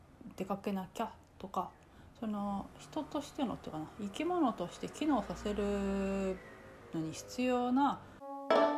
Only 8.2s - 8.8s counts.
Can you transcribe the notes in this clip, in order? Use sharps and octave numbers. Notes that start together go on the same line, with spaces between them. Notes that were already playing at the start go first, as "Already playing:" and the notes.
Already playing: C#4
E4
D4